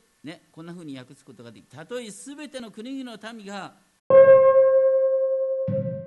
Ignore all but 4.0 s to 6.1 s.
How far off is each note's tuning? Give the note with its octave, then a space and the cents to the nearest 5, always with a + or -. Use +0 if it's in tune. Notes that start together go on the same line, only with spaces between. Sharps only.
C5 +40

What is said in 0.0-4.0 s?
ねこんなふうに訳すことができたとえ全ての国々の民が